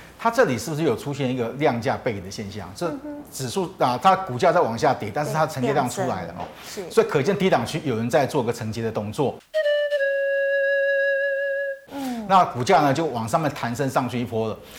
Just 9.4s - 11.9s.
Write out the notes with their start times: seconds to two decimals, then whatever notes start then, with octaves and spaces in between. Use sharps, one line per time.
9.54 D#5
9.63 D5
9.90 D5
9.98 C#5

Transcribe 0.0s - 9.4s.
它这里是不是有出现一个量价背离的现象？这指数啊，它股价在往下跌，但是它承接量出来了哦，是，所以可见低档区有人在做个承接的动作。